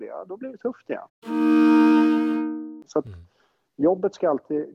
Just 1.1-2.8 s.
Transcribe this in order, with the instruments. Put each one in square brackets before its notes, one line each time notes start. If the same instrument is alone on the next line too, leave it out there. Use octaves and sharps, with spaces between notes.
[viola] A#3 D#4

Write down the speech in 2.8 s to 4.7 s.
Så mm. jobbet ska alltid,